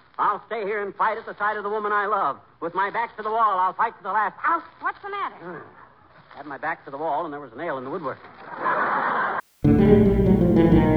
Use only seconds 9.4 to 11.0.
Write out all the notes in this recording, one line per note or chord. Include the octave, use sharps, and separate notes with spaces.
A2 D3
G3
B1 G#3
B1 G3
A2 F#3
F3
A2
E3
B1
D#3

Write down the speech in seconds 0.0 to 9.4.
I'll stay here and fight at the side of the woman I love. With my back to the wall, I'll fight to the last. Ouch! What's the matter? I Had my back to the wall, and there was a nail in the woodwork.